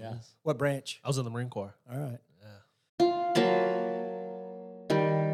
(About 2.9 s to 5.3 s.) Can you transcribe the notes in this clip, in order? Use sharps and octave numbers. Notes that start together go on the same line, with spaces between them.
F4
F#3 A#3 A5 B5
D#3 G3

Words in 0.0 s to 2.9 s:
Yeah. What branch? I was in the Marine Corps. All right. Yeah.